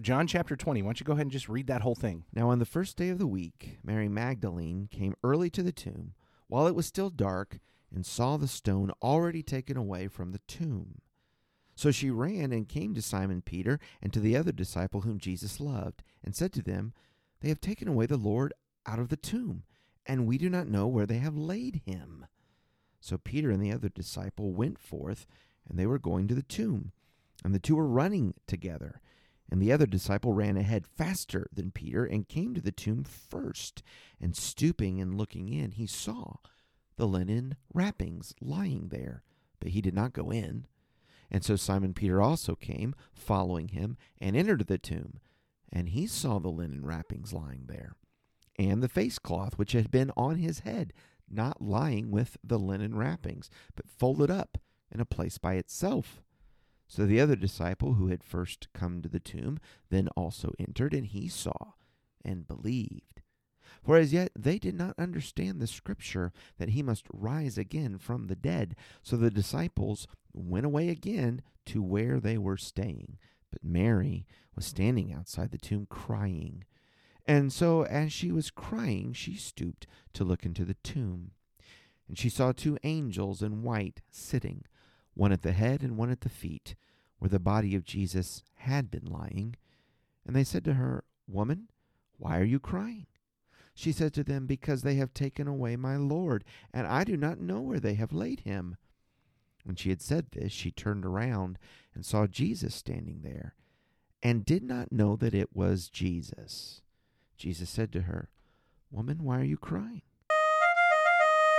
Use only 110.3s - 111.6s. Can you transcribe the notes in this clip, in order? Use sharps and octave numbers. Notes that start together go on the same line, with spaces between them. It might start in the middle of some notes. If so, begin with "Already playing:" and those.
Already playing: D#5
F5
F5
D#5
F5
D#5